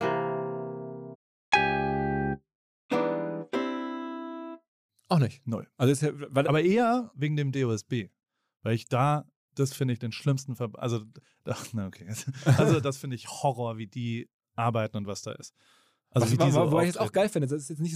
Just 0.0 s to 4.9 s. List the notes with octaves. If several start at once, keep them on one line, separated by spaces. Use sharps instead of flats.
C3 E3 A#3
C#2 G4 G#5
E3 G3 G#3 B3 D4 D#4
C4 D4 E4 G4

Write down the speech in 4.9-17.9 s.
Auch nicht. null. Also ist ja, Aber eher wegen dem DOSB, weil ich da, das finde ich den schlimmsten, Ver also, da, na okay, also das finde ich Horror, wie die arbeiten und was da ist. Also was, wie die so wobei ich jetzt auch geil finde, das ist jetzt nicht